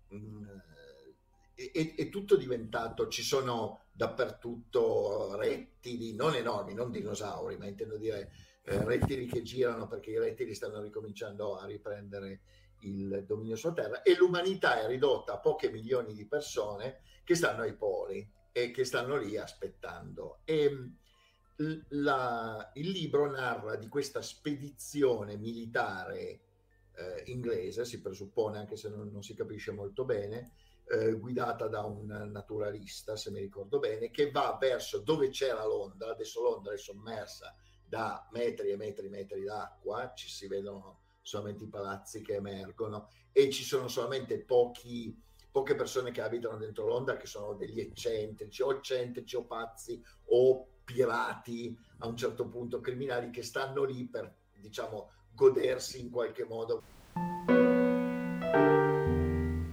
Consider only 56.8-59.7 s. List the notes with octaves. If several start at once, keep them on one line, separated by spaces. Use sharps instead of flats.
F3 A5
B3 C#5
E5
D3 G4 A#4 A5 G6
E2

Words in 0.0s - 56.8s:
Mh, mm, è, è, tutto diventato, ci sono dappertutto rettili, non enormi, non dinosauri, ma intendo dire eh, rettili che girano perché i rettili stanno ricominciando a riprendere il dominio sulla Terra e l'umanità è ridotta a poche milioni di persone che stanno ai poli e che stanno lì aspettando. E la, il libro narra di questa spedizione militare eh, inglese, si presuppone anche se non, non si capisce molto bene, eh, guidata da un naturalista, se mi ricordo bene, che va verso dove c'era Londra, adesso Londra è sommersa da metri e metri e metri d'acqua, ci si vedono solamente i palazzi che emergono e ci sono solamente pochi, poche persone che abitano dentro Londra che sono degli eccentrici o eccentrici o pazzi o pirati a un certo punto criminali che stanno lì per diciamo godersi in qualche modo